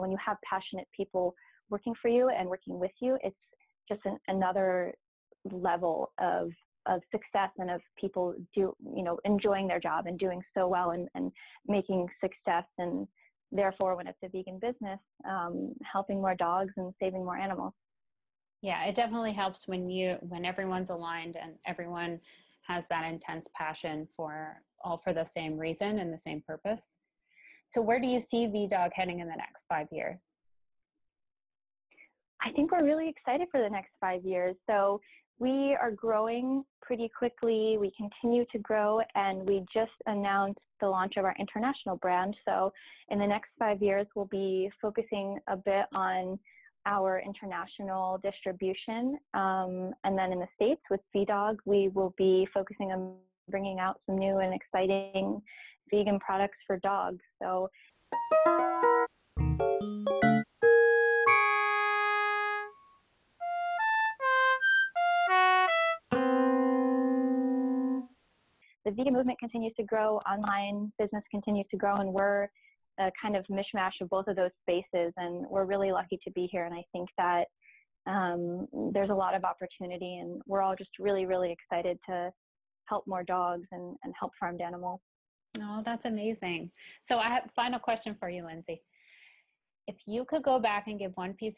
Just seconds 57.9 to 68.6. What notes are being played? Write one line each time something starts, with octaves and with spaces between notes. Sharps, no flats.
A#5
D#5
E4
F#5
A#4
D2 B2 D#3
G4 A4 C#5 F5
G#3
G4 C#5
C#3 A3 D4 F5 F#6 B6
A#4 G#5
G#4 C#6 C#7 D7
F5
A5
C5
G6
F5
F#4
E5
B3 C4